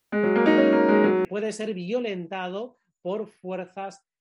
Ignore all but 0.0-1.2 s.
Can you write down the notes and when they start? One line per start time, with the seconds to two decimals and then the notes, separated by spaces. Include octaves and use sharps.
0.12 G#3
0.23 F#3
0.35 A#3
0.46 D#4
0.58 C#4
0.73 A#3
0.88 G#3
1.04 F#3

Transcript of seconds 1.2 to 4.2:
puede ser violentado por fuerzas